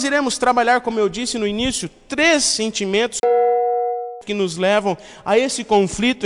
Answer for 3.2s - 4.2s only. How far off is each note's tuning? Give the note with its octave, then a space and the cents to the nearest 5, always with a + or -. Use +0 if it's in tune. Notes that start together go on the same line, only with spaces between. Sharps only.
A#4 +45 F#5 -25